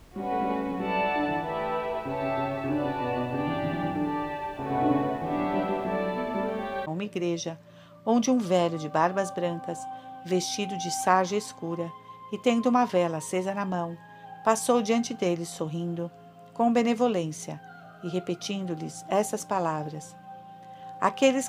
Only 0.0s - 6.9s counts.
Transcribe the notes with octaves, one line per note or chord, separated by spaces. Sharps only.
G3 C#4 F#4 B4
A3
G3
A3
F#3
G3 E4 A4 D5 F#5 A5
D3
E3
A3 E4 G4 B4 E5
C#3 G4 C#5 E5 A5
C#3
C#3
C#3
D3 F#4 B4 D5 A5
C#3
B2
B2
C#3 D4 G4 D5 G5
E3
E3
F#3
E3
D3 G4 D5 A5
C#3 A3 C#4 F#4 B4
C#3
B2
D3
C#3
E3 B3 D4 G4 C#5 E5
F#3
G3
G3
F#3 E4 A4 D5 A5
B3
A3
G3
A3 G4 C#5 G5